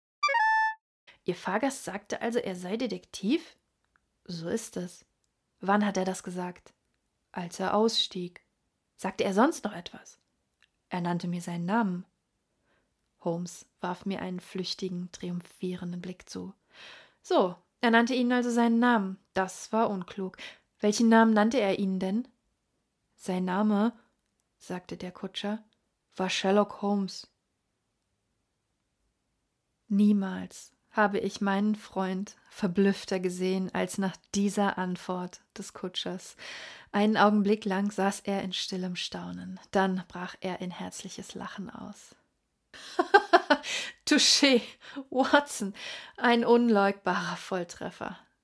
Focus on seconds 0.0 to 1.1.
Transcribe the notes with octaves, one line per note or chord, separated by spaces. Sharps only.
D6
C#5
A#5
A5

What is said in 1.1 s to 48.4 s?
Ihr Fahrgast sagte also, er sei Detektiv? So ist es. Wann hat er das gesagt? Als er ausstieg. Sagte er sonst noch etwas? Er nannte mir seinen Namen. Holmes warf mir einen flüchtigen, triumphierenden Blick zu. So, er nannte Ihnen also seinen Namen. Das war unklug. Welchen Namen nannte er Ihnen denn? Sein Name, sagte der Kutscher, war Sherlock Holmes. Niemals habe ich meinen Freund verblüffter gesehen als nach dieser Antwort des Kutschers. Einen Augenblick lang saß er in stillem Staunen, dann brach er in herzliches Lachen aus. Touché, Watson, ein unleugbarer Volltreffer,